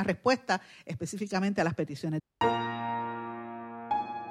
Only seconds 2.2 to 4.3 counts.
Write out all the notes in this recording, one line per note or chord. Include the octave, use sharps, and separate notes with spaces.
A#2 A#3 A#5
G#5